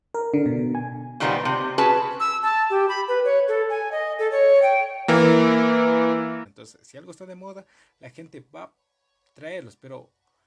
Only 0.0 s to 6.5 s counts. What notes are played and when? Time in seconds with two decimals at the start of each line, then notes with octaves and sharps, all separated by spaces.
0.14 A#4
0.34 D3
0.46 B2
0.75 G#5
1.20 A#2 D#3 G3 G#3 B3 C4
1.45 C3
1.78 C#4 F#4 G#4 B4 A5
2.20 E6
2.43 A5
2.70 G4
2.89 B5
3.08 B4
3.24 C#5
3.48 A4
3.70 G#5
3.92 D#5
4.19 A4
4.31 C#5
4.62 G5
5.08 E3 A#3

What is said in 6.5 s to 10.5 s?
Entonces, si algo está de moda, la gente va a traerlos, pero